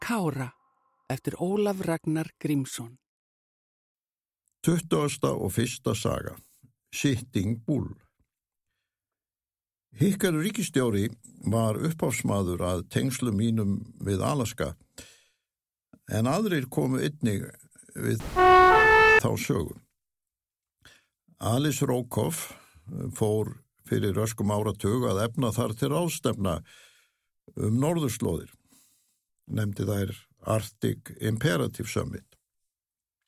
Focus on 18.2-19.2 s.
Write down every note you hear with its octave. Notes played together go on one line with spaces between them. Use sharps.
F#4
A4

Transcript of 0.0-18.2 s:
kára eftir Ólaf Ragnar Grímsson 20. og fyrsta saga Sitting Bull Hikkar ríkistjóri var uppáfsmaður að tengslu mínum við Alaska en aðrir komu einnig við